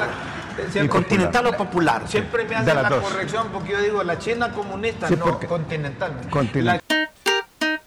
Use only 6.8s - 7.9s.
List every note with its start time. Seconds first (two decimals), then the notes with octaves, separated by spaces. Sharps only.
6.90 D#4
7.26 G4 A#4
7.61 D#4